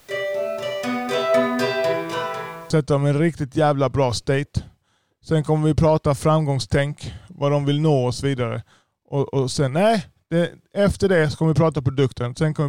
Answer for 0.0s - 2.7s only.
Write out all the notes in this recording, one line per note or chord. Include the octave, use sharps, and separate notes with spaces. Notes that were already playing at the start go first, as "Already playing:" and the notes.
G4 D5
A3
G4 D5
B3
G4 B4 E5
B3
G4 B4 E5
E3
A3 G4 B4
E3